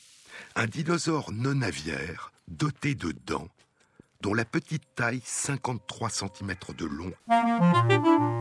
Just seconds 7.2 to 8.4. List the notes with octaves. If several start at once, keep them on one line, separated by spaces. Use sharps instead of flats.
A#3
A#3
F3
A#2 F4
D4 G4
D4 E4
A#2